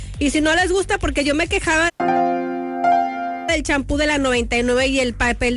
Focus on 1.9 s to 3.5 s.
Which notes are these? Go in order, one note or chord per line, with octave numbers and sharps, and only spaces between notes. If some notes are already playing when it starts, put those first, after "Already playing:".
F3 C4 F4 F5
G5
F5
F5
G5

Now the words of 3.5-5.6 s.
del champú de la 99 y el papel